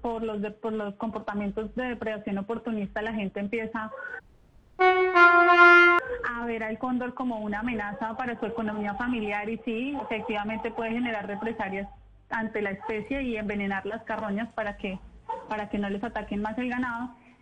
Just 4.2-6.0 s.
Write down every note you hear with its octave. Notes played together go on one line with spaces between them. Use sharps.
F#4
F4
F4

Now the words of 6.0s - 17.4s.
a ver al cóndor como una amenaza para su economía familiar y sí, efectivamente puede generar represalias ante la especie y envenenar las carroñas para que, para que no les ataquen más el ganado.